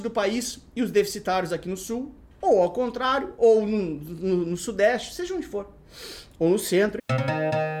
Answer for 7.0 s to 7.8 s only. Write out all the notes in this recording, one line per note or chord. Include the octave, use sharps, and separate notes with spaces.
C3
C#3
D#3
D#3